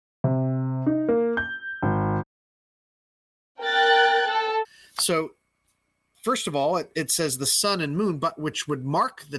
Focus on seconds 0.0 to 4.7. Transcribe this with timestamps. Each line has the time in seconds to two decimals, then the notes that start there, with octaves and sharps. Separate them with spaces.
0.24 C3
0.86 D#4
1.09 A#3
1.37 G6
1.83 G#1
3.62 A#4 G5 F#6 A6
4.29 A4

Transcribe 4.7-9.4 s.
so first of all, it, it says the sun and moon, but which would mark the